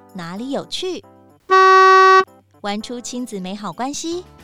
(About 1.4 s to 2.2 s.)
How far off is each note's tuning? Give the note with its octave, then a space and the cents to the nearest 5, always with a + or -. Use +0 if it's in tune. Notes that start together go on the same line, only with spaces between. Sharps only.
F#4 +45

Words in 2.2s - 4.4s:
玩出亲子美好关系，